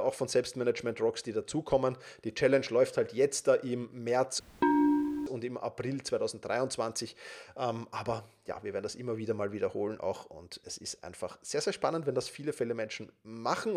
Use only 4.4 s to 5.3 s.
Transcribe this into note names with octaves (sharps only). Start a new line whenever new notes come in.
D4